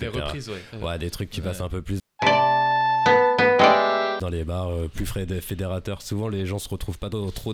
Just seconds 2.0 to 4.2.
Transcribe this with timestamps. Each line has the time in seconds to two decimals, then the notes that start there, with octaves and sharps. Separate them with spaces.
2.22 C3 D5 A5
3.06 B3
3.38 B3
3.59 G#3 G4 A4 D5 E5